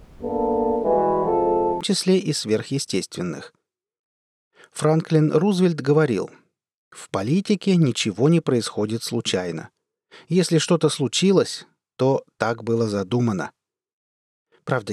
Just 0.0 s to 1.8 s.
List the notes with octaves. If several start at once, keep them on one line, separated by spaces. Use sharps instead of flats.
G2 A#3 B3 A4
E3 G3 G#3 F#4 B4
C3 F3 G#3 A4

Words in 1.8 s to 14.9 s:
числе и сверхъестественных. Франклин Рузвельт говорил, «В политике ничего не происходит случайно. Если что-то случилось, то так было задумано». Правда,